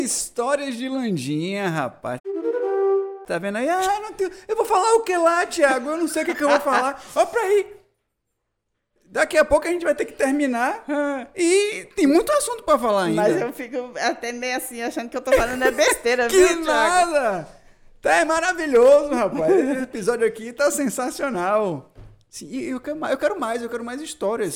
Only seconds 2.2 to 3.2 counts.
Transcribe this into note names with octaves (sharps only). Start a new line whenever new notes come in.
G4
E4
A#4
B4
G4